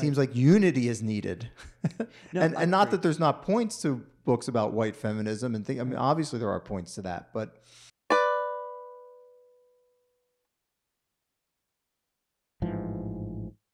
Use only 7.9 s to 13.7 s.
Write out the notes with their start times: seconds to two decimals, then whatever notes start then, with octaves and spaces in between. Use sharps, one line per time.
8.10 B4 D5
12.62 A1 G#2 E3 F3